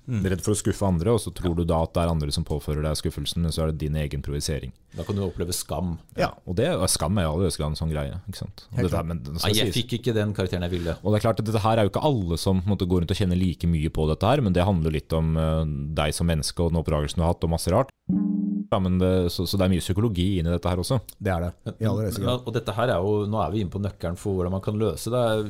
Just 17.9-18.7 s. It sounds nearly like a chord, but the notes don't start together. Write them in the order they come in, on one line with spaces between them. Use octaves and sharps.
F#3 D4 G#3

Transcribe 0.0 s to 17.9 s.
Du er redd for å skuffe andre, og så tror du da at det er andre som påfører deg skuffelsen, men så er det din egen projisering. Da kan du oppleve skam. Ja. Og det skam er jo aller høyeste grad en sånn greie. ikke sant? Dette, men, Nei, jeg fikk ikke den karakteren jeg ville. Og det er klart at dette her er jo ikke alle som måte, går rundt og kjenner like mye på dette her, men det handler litt om eh, deg som menneske og den oppdragelsen du har hatt, og masse rart.